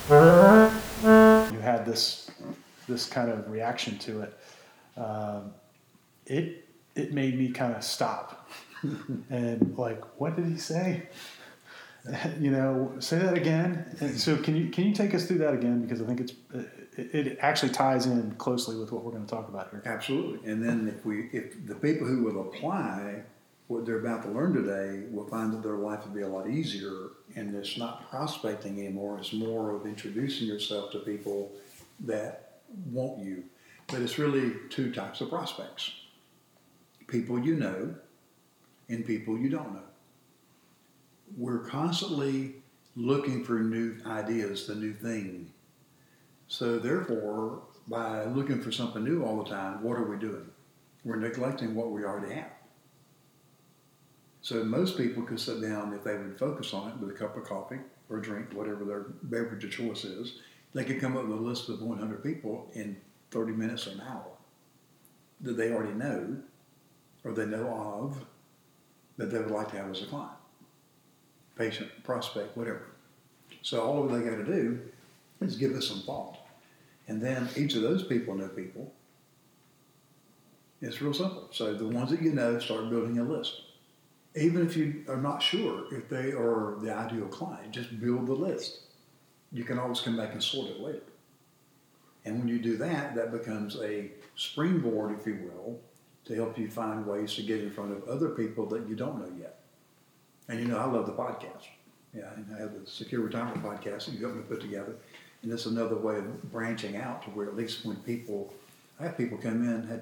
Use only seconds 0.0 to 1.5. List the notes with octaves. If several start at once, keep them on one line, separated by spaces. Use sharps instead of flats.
D3
E3
F3
G3
A3
A3